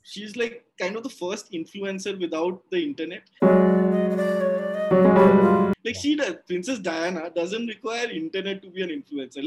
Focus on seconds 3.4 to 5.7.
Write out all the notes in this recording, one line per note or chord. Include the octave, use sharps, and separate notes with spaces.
F#3 G#3 D5
D#5
D#5
D5
C#5
D5
D#5
F#3 D5
G#3 C#5
G3 C#5
B4
F4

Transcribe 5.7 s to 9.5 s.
Like yeah. she does, Princess Diana doesn't require internet to be an influencer.